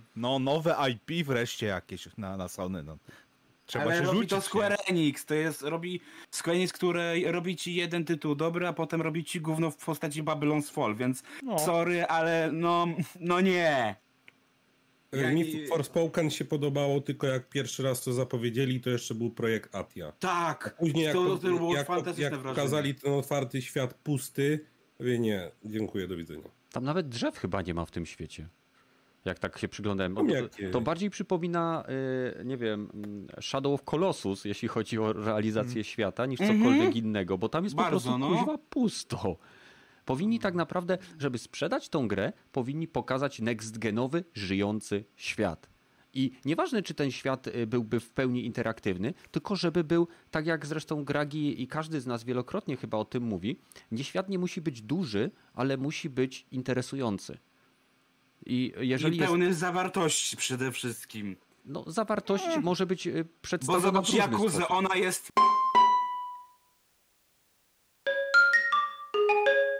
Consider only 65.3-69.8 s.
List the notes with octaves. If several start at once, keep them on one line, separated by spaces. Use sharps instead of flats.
C6
B5
C#5
F6
A#6
D6
G#4
G#5
C#5